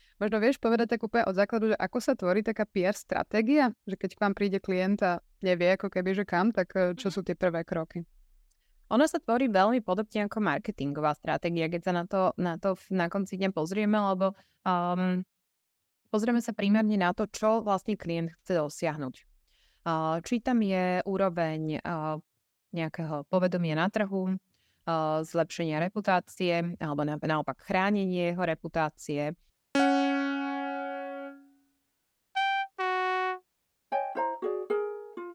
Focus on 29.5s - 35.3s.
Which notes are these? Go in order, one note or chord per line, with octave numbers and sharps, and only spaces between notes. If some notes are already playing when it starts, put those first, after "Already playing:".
C#4 F#5
G5
F#4
C#5 D#5 G5 G#5
E4 C5 A#5
F#4 G#4 D5
G#4 A#4
F4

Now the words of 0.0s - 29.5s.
Možno vieš povedať tak úplne od základu, že ako sa tvorí taká PR stratégia? Že keď k vám príde klient a nevie ako keby, že kam, tak čo mhm. sú tie prvé kroky? Ono sa tvorí veľmi podobne ako marketingová stratégia, keď sa na to na, to na konci dňa pozrieme, lebo um, pozrieme sa primárne na to, čo vlastne klient chce dosiahnuť. Uh, či tam je úroveň uh, nejakého povedomia na trhu, uh, zlepšenia reputácie, alebo na, naopak chránenie jeho reputácie,